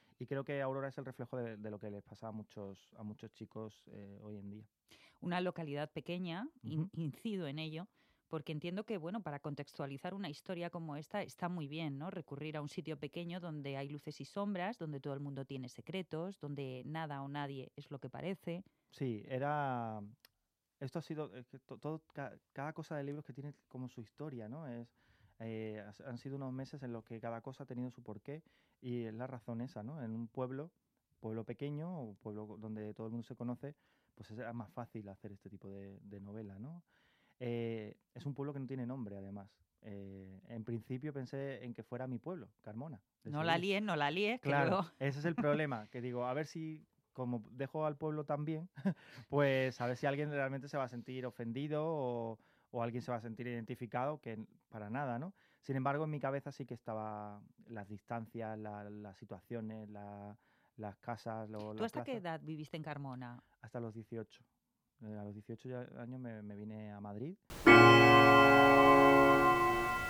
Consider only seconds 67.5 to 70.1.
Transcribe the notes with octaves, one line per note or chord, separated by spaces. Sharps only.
A#2 C#3 F#5 C6 F6 B6 C#7 E7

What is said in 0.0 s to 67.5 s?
Y creo que Aurora es el reflejo de, de lo que les pasa a muchos, a muchos chicos eh, hoy en día. Una localidad pequeña, in- Ujú. incido en ello, porque entiendo que, bueno, para contextualizar una historia como esta está muy bien, ¿no? Recurrir a un sitio pequeño donde hay luces y sombras, donde todo el mundo tiene secretos, donde nada o nadie es lo que parece. Sí, era... Esto ha sido... es que to- todo, ca- cada cosa del libro es que tiene como su historia, ¿no? Es, eh, han sido unos meses en los que cada cosa ha tenido su porqué y es la razón esa, ¿no? En un pueblo, pueblo pequeño o pueblo donde todo el mundo se conoce, pues es más fácil hacer este tipo de, de novela, ¿no? Eh, es un pueblo que no tiene nombre, además. Eh, en principio pensé en que fuera mi pueblo, Carmona. de No la líes, no la líes, Claro, luego- ese es el problema, que digo, a ver si, como dejo al pueblo también, pues a ver si alguien realmente se va a sentir ofendido o, o alguien se va a sentir identificado, que para nada, ¿no? Sin embargo, en mi cabeza sí que estaba las distancias, la- las situaciones, la- las casas, lo, ¿Tú hasta qué edad viviste en Carmona? Hasta los 18. Eh, a los 18 ya- años me, me vine a Madrid.